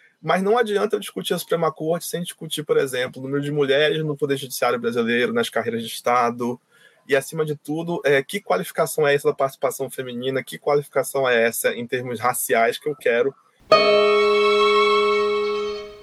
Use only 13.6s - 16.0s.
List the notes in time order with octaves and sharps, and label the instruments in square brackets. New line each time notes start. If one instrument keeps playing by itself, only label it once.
[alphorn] G#3 [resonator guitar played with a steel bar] D#5 [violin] C#6 E6